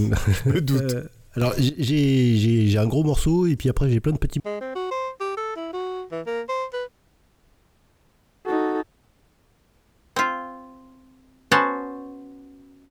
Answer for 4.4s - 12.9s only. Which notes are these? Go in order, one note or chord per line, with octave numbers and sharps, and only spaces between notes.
G#3
C4
F#4
C5
G4
A4
E4
F#4
E3
A#3
C5
B4
D#4 F#4 A4
C4 F4
B3 C#4 F#4 C5 A5